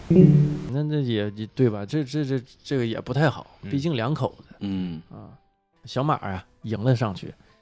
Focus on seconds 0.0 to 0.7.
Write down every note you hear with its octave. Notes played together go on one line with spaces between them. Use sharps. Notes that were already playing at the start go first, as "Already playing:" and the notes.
E3
F#3
D3